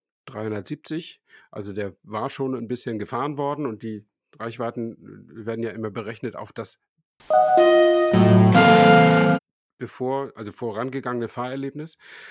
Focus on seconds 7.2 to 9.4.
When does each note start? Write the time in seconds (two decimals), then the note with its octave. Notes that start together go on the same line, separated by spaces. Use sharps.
7.30 D#5 F#5
7.57 F4 D#5
8.13 A2 F#3
8.54 E3 A#3 C4 A4 B4 C5 F5